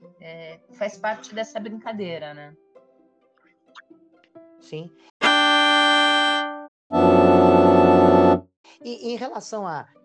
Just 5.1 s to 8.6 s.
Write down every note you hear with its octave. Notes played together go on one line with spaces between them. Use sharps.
D4 G5
F#2 F3 B3 D4 E5 A5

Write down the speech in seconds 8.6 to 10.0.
E em relação a,